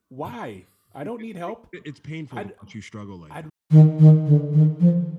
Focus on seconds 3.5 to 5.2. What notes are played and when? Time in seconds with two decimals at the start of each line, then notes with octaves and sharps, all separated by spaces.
3.71 D#3
3.99 D#3
4.26 D3
4.53 D#3
4.80 F3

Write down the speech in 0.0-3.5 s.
Why? I don't need help. It's painful I'd- to watch you struggle like I'd that.